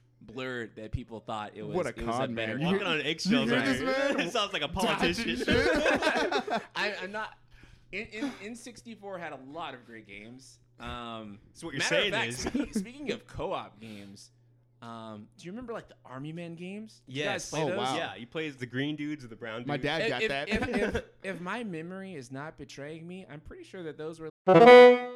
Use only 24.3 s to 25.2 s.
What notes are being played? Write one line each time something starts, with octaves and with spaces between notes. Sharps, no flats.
F#3
E3
A#3
B3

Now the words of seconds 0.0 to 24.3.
blurred that people thought it was What a it was con man. You Walking on eggshells, right? man? it sounds like a politician. I, I'm not. In, in, in 64 had a lot of great games. Um, So what you're saying fact, is- speaking, speaking of co-op games, um, do you remember like the Army Man games? Did you Yes. guys play Oh, those? wow. Yeah, you play as the green dudes or the brown dudes. My dad got if, that. If, if, if my memory is not betraying me, I'm pretty sure that those were